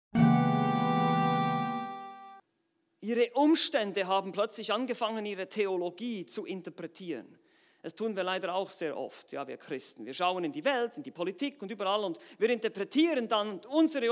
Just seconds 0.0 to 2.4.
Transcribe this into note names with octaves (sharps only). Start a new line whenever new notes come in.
C#3 E3 G#3 A#3 B3 G4 F#5